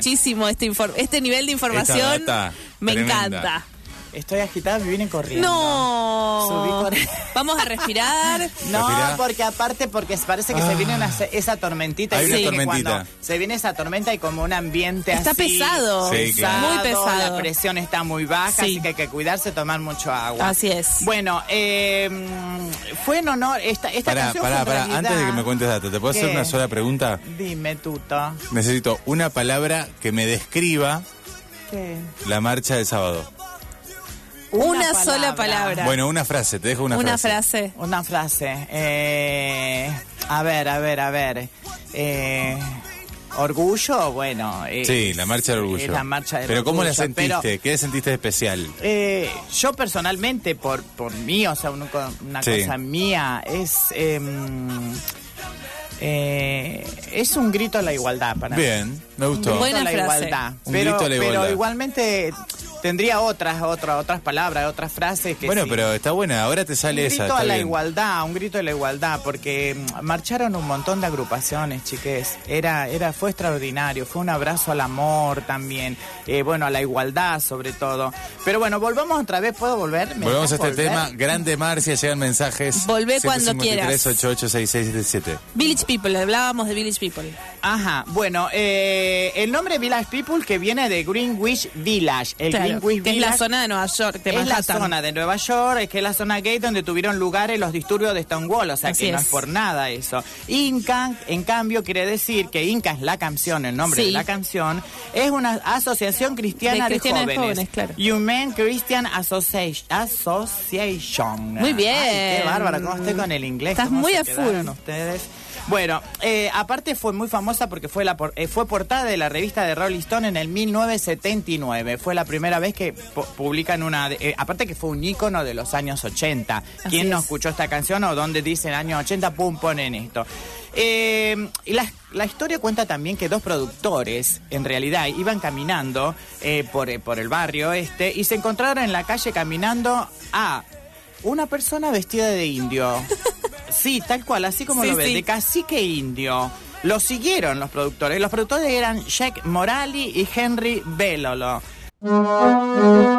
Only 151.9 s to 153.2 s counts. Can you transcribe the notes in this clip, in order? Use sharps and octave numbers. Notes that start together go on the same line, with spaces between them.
G#3
G#3
B3
B3
G#3
B3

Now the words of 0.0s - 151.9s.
muchísimo este, este nivel de información. data Me tremenda. encanta. Estoy agitada, me vienen corriendo. Subí No. corriendo. Vamos a respirar. No, Respirá. porque aparte, porque parece que se viene una, esa tormentita. Hay y una que tormentita. cuando se viene esa tormenta y como un ambiente Está así. pesado. Sí, claro. Muy pesado. La presión está muy baja, Sí. así que hay que cuidarse, tomar mucho agua. Así es. Bueno, eh, fue en honor. Esta, esta Pará, canción pará, fue en pará. realidad- Antes de que me cuentes datos, ¿te puedo hacer una sola pregunta? Dime, Tuto. Necesito una palabra que me describa ¿Qué? la marcha del sábado. Una sola palabra. Bueno, una frase, te dejo una, Una frase. frase. Una frase. Eh, a ver, a ver, a ver. Eh, orgullo, bueno. eh, Sí, la marcha del orgullo. es la marcha del Pero ¿cómo la sentiste? pero- ¿Qué sentiste de especial? Eh, yo personalmente, por, por mí, o sea, un- una Sí. cosa mía, es... em, eh, es un grito a la igualdad para mí. Bien, me Un gustó. grito Buena a la frase. igualdad. Un pero, grito a la pero igualdad. igualmente tendría otras, otras, otras palabras, otras frases que Bueno, sí. pero está buena, ahora te sale un esa. grito está a la bien. igualdad, un grito a la igualdad, porque mm, marcharon un montón de agrupaciones, chiques. Era, era, fue extraordinario, fue un abrazo al amor también, eh, bueno, a la igualdad sobre todo. Pero bueno, volvamos otra vez, ¿puedo volver? ¿Me Volvemos a este volver? tema. Grande Marcia, llegan mensajes. Volvé cuando 153 quieras. 886677. Village People, hablábamos de Village People. Ajá, bueno, eh, el nombre Village People que viene de Greenwich Village. El Claro, Que es la zona de Nueva York, de es la Manhattan. zona de Nueva York, es que es la zona gay donde tuvieron lugares los disturbios de Stonewall, o sea Así que no es. es por nada eso. Inca, en cambio, quiere decir que Inca es la canción, el nombre Sí. de la canción, es una asociación cristiana De de, jóvenes. jóvenes, claro. Human Christian Associ- Association. Muy bien. Ay, qué bárbaro, ¿cómo estoy con el inglés? Estás ¿Cómo muy a full. ustedes? Bueno, eh, aparte fue muy famosa porque fue, la por- eh, fue portada de la revista de Rolling Stone en el 1979. Fue la primera vez que pu- publican una... de- eh, aparte que fue un ícono de los años 80. Así ¿Quién no es. escuchó esta canción o dónde dicen años 80? Pum, ponen esto. Eh, y la, la historia cuenta también que dos productores, en realidad, iban caminando eh, por, eh, por el barrio este y se encontraron en la calle caminando a una persona vestida de indio. Sí, tal cual, así como Sí, lo ves, sí. de cacique indio. Lo siguieron los productores. Los productores eran Jack Morali y Henry Bellolo.